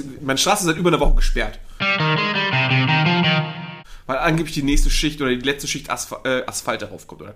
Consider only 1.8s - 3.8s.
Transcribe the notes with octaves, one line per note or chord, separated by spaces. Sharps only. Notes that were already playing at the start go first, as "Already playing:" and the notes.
G3
D#3
G#3
G3
C3
C3
D#3
F3
D#3